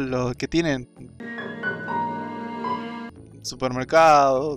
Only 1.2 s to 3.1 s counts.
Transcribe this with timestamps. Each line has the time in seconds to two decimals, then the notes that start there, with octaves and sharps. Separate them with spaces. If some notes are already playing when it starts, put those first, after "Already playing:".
Already playing: A#3 A#6
1.38 G#6
1.63 F#6
1.88 A#3 A#5
2.64 B5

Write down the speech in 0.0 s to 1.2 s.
los que tienen